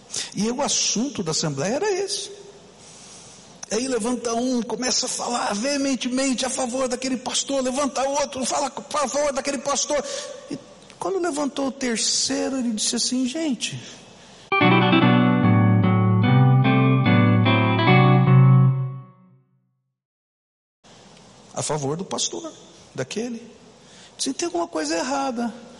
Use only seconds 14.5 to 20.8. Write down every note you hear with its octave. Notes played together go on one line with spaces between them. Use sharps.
G4
B2 F#3 D4 F#4
E4 G4
D4 F#4
C4 E4
B2 F#3 B3 D4
A2 F#3
A2 F#3
C3 G3 B3
C3 G3 A3 C4
A2 F#3 B3 D4
A2 F#3 C4 E4
E4
C3 F#3 D4 F#4
C3 F#3